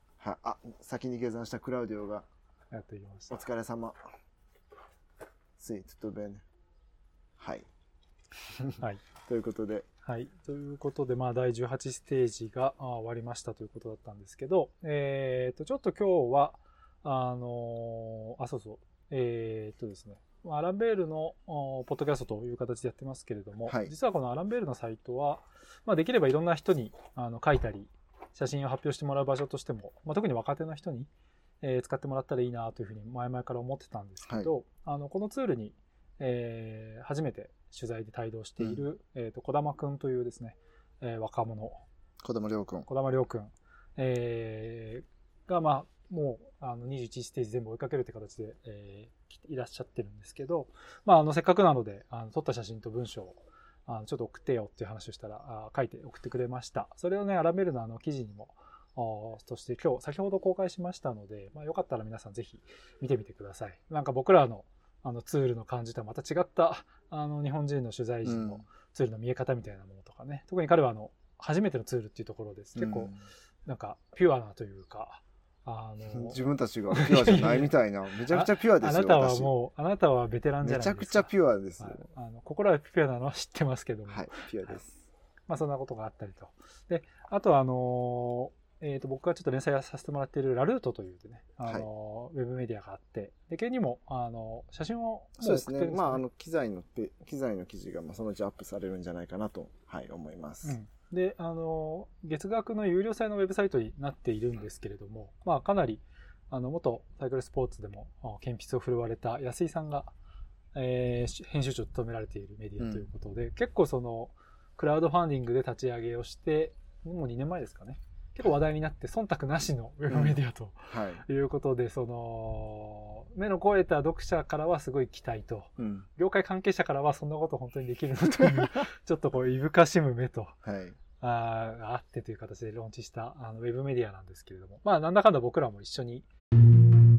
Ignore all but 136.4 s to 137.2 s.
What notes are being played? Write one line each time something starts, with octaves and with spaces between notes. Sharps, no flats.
A#2
F3
A#2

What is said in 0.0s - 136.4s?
は、あ、先に下山したクラウディオが、やっていきましおた。疲れ様。スイートとベネ。はい。はい。ということで、はい。ということで、まあ、第18ステージがあ終わりましたということだったんですけど、えっ、と、ちょっと今日は、あのーあ、そうそう。えっ、とですね。アランベールのおポッドキャストという形でやってますけれども、はい。実はこのアランベールのサイトは、まあ、できればいろんな人にあの書いたり、写真を発表してもらう場所としても、まあ、特に若手の人に、えー使ってもらったらいいなというふうに前々から思ってたんですけど、あのこのツールに、えー初めて取材で帯同している、えっ、と、小玉くんというですね、えー若者、子供りょうくん。小玉亮くん、えーが、まあ、もう、あの、21ステージ全部追いかけるって形で、えーいらっしゃってるんですけど、まあ、あの、せっかくなので、あの、撮った写真と文章を、あの、ちょっと送ってよっていう話をしたら、あ書いて送ってくれました。それをね、アラメルのあの、記事にも、あそして今日、先ほど公開しましたので、まあ、よかったら皆さんぜひ見てみてください。なんか僕らの、あの、ツールの感じとはまた違った、あの、日本人の取材陣のうんツールの見え方みたいなものとかね。特に彼はあの、初めてのツールっていうところです。結構、うんなんか、ピュアなというか、あの、自分たちがピュアじゃないみたいな。めちゃくちゃピュアですよ。あなたは私もう、あなたはベテランじゃめないですか。ちゃくちゃピュアですよはい。あの、心はピュアなのは知ってますけども。はい、ピュアです。まあそんなことがあったりと。で、あとはあのーえっ、と、僕がちょっと連載させてもらっているラルートというね、あのーウェブメディアがあって、で、県にも、あの写真をもうそうですね。送ってるんですよまあ、あの、機材のペ、機材の記事が、まあ、そのうちアップされるんじゃないかなと、はい、思います。うんで、あの、月額の有料制のウェブサイトになっているんですけれども、まあ、かなり、あの、元サイクルスポーツでも、あ顕筆を振るわれた安井さんが、えー編集長を務められているメディアということで、結構その、クラウドファンディングで立ち上げをして、もう2年前ですかね。結構話題になって、忖度なしのウェブメディアとはい。いうことで、その、目の肥えた読者からはすごい期待と、うん。業界関係者からはそんなこと本当にできるのという、ちょっとこう、いぶかしむ目と、はい。あってという形でローンチしたあのウェブメディアなんですけれども、まあなんだかんだ僕らも一緒に